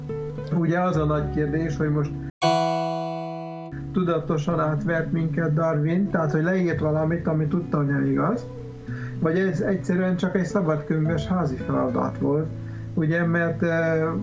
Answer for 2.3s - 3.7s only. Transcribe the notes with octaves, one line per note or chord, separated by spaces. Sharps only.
E3 F#5 C#6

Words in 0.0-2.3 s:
Ugye az a nagy kérdés, hogy most